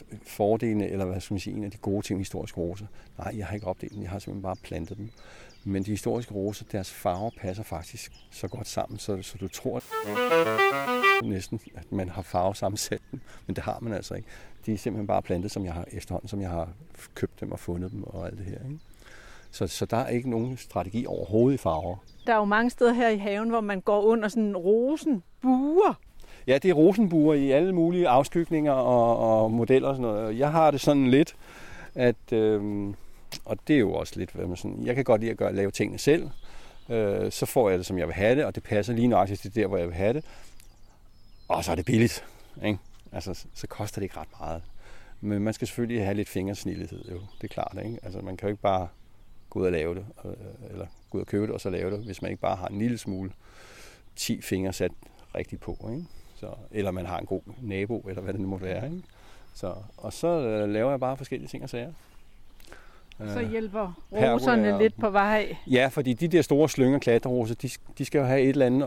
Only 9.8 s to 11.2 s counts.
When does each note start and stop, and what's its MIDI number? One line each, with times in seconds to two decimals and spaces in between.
9.90 10.00 69
10.03 10.14 44
10.15 10.28 59
10.30 10.41 52
10.44 10.54 45
10.57 10.68 67
10.71 10.82 49
10.86 10.97 59
11.02 11.17 67